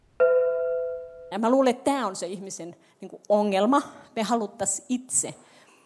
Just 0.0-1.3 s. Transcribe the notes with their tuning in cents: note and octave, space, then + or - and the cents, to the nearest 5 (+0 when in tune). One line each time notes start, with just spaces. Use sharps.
B4 +40 E5 +0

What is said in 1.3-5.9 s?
Ja mä luulen, että tämä on se ihmisen niin kuin ongelma. Me haluttaisiin itse,